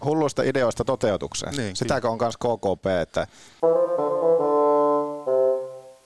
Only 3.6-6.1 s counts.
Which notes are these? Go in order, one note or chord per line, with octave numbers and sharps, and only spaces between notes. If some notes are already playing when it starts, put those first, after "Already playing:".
E3
F3
F3
D3
F3
E3
D3
C3